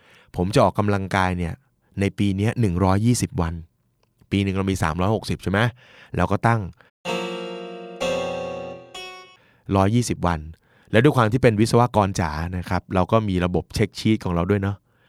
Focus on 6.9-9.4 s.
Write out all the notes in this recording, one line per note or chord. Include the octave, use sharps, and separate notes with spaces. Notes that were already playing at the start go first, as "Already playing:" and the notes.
F3 F#3 A#3 E4
F2 B2 G3 C4 C#4
F#4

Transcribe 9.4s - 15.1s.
120 วัน และด้วยความที่เป็นวิศวกรจ๋านะครับ เราก็มีระบบเช็คชีตของเราด้วยเนาะ